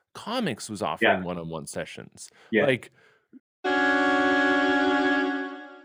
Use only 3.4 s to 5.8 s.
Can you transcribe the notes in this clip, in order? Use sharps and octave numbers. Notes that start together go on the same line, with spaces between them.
C#4 D4 F#4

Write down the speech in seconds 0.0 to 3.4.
Commix was offering yeah. one-on-one sessions. Yeah. Like